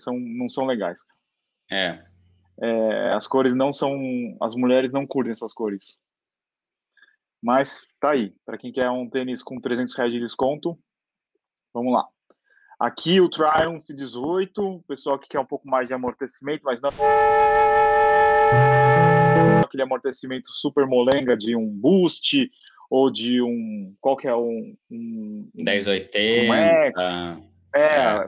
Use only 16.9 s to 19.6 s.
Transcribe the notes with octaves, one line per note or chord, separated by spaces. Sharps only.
A4 D5 G#5
B2
C3
E3
E3
G#3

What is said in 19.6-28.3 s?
aquele amortecimento super molenga de um boost ou de um. Qual que é um. um 1080. Um X, é, é.